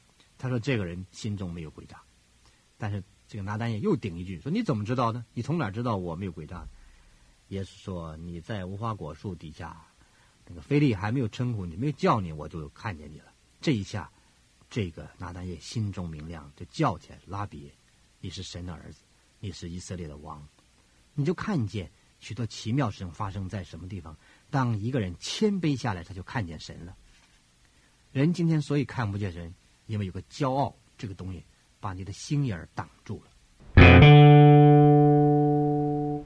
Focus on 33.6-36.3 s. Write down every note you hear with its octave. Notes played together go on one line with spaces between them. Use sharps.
F2 B2
D3